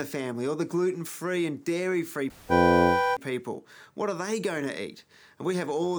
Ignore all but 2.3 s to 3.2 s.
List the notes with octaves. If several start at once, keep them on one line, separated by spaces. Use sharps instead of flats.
F2 B4 G5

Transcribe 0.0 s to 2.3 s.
family or the gluten free and dairy free